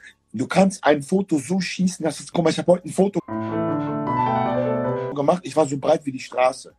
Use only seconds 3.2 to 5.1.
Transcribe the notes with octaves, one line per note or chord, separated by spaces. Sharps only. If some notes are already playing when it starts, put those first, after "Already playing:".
Already playing: C6
A2
E3 A3
D3
A3
B2 B5
A5
A3 G5
F#5
B2 D5
C5
A3 A4
A4
C3 B4